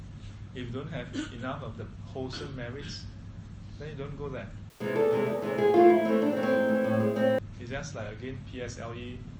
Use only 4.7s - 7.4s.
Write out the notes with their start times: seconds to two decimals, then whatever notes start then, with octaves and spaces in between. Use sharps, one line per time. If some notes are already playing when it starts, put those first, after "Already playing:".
4.80 C3 E3 G#3
4.96 E2 A4
5.11 C3 E3 G#3
5.27 E2
5.42 C3 E3 G#3
5.58 G#2 G#4
5.74 E3 A3 F4
5.89 G#2 E4
6.05 E3 A3 C4
6.21 G#2 D4
6.32 C4
6.37 E3 A3
6.43 C4
6.53 G#2
6.69 E3 A3
6.84 A2
7.00 G#3
7.16 A2 C4